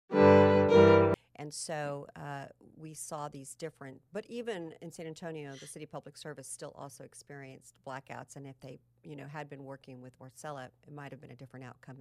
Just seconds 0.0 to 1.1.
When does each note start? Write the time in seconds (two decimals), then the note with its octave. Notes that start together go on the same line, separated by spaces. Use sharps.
0.12 G2 D3 G3 B4
0.69 G2 E3 G3 A#4